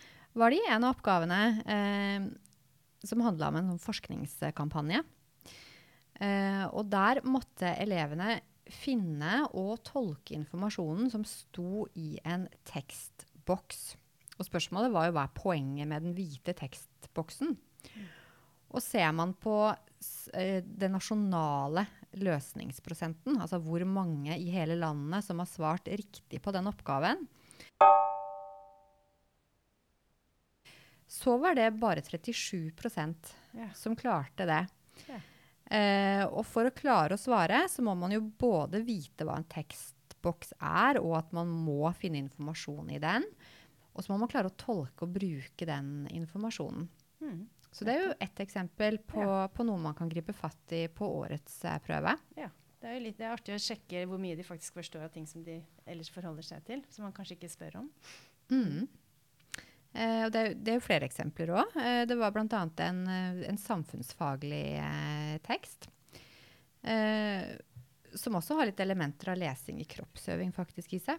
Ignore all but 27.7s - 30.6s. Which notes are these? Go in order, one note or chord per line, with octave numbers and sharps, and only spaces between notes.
D5 G5 A5 C#6 D#6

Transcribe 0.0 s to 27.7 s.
var det en av oppgavene eh, som handla om en sånn forskningskampanje. Eh, og der måtte elevene finne og tolke informasjonen som sto i en tekstboks. Og spørsmålet var jo hva er poenget med den hvite tekstboksen? Og ser man på den nasjonale løsningsprosenten, altså hvor mange i hele landet som har svart riktig på den oppgaven,